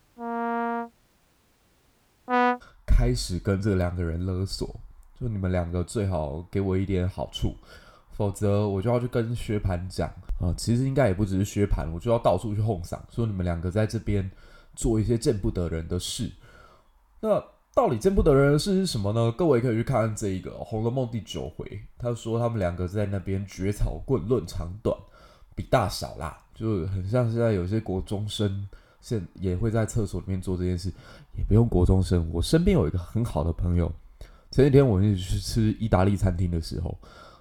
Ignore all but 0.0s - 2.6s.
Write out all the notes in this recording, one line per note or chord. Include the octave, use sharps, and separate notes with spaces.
A#3
B3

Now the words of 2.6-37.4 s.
开始跟这两个人勒索，就你们两个最好给我一点好处。否则我就要去跟薛蟠讲啊，其实应该也不只是薛蟠，我就要到处去哄嗓，说你们两个在这边做一些见不得人的事。那到底见不得人的事是什么呢？各位可以去看看这一个《红楼梦》第九回，他说他们两个在那边绝草棍论长短，比大小啦，就很像现在有些国中生现也会在厕所里面做这件事，也不用国中生，我身边有一个很好的朋友，前几天我们一起去吃意大利餐厅的时候。